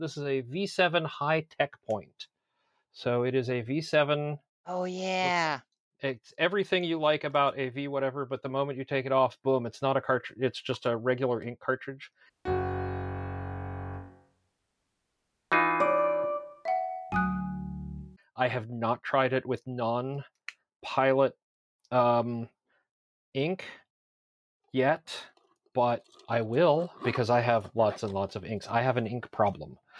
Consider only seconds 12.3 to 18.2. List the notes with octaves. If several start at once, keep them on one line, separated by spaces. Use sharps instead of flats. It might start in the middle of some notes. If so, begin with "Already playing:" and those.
F#1 F#4
E3 D#4 F4
D5
E5 F#5
D2 F#3 G#5 D#6 F#6